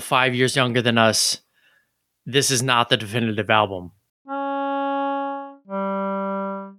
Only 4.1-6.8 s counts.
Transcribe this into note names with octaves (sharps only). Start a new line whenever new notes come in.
C#4
G3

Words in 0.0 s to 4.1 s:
five years younger than us this is not the definitive album